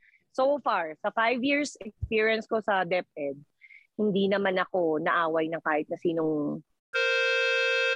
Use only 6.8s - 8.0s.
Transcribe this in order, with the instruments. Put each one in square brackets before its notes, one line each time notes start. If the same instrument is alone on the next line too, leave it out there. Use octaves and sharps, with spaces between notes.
[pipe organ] A#4 C5